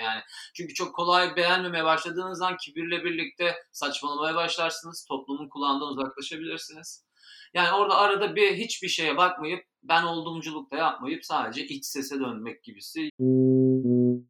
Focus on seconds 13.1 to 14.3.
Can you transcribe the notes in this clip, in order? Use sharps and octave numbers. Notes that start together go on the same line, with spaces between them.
C3
B2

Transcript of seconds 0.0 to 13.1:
Yani çünkü çok kolay beğenmemeye başladığınızdan kibirle birlikte saçmalamaya başlarsınız. Toplumun kulağından uzaklaşabilirsiniz. Yani orada arada bir hiçbir şeye bakmayıp ben olduğumculuk yapmayıp sadece iç sese dönmek gibisi